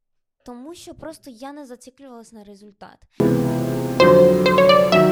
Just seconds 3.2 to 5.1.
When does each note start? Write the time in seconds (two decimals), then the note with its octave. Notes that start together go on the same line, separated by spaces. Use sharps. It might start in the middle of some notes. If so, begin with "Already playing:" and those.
Already playing: C#2 C3 E3 G#3 B3
4.00 F2 D3 F#3 C5
4.46 C5
4.58 C#5
4.69 D5
4.92 D#3 F#3 E5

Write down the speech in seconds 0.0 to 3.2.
Тому що просто я не зациклювалася на результат.